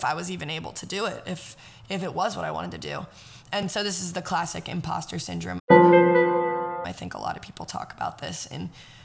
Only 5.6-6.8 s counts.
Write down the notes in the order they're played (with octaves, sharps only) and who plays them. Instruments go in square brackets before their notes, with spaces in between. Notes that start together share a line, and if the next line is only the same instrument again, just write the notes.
[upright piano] F3 [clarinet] B4
[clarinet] C5
B4